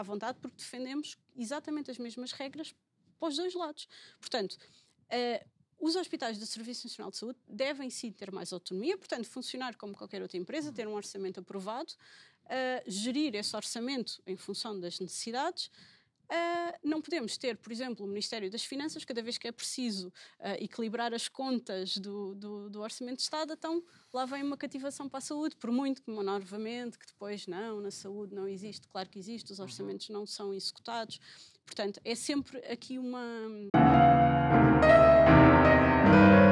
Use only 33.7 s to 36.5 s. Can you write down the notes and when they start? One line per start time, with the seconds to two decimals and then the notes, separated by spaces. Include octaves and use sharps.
33.74 D#2 C#3 E3 F#5
33.94 F5
34.50 D2 C3 D#3
34.82 D#5
34.89 E5
35.26 E2 C3 D#3
35.65 D#5
36.04 G2 D#3
36.13 B4
36.22 C5
36.33 C#5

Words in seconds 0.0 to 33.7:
vontade, porque defendemos exatamente as mesmas regras para os dois lados. Portanto, uh, os hospitais do Serviço Nacional de Saúde devem sim ter mais autonomia, portanto, funcionar como qualquer outra empresa, ter um orçamento aprovado, uh, gerir esse orçamento em função das necessidades. Uh, não podemos ter, por exemplo, o Ministério das Finanças, cada vez que é preciso uh, equilibrar as contas do, do, do, Orçamento de Estado, então lá vem uma cativação para a saúde, por muito que novamente que depois não, na saúde não existe, claro que existe, os uhum. orçamentos não são executados. Portanto, é sempre aqui uma